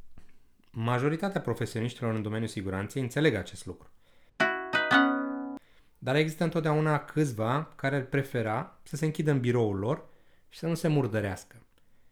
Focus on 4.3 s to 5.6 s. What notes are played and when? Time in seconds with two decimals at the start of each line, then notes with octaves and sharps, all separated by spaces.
4.40 E4 F#4
4.73 D#4 B4
4.91 B3 C#4 F#5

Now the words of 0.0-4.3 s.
Majoritatea profesioniștilor în domeniul siguranței înțeleg acest lucru.